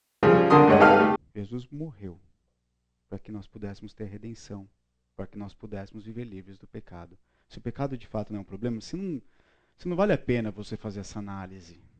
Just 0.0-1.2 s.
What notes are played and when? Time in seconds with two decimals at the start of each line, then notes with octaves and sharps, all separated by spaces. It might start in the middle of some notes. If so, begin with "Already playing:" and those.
0.23 C#3 F3 G3 F4 G#4
0.50 D3 D4 A#4 C6 D#6
0.68 G2 G#3 C#5 D#5 F#5
0.80 D#4 G4 A4 B4 F5 F6
0.99 A3 G4